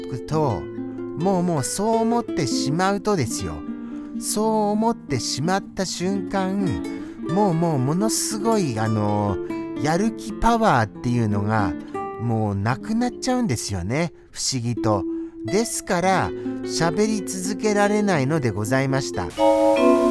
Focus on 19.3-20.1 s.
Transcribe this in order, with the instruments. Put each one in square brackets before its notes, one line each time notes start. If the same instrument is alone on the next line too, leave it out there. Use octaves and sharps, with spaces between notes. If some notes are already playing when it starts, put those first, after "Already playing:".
[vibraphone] D#4 C#5 E5 G#5 A#5
B3 C#4 F4 B4 E5 C6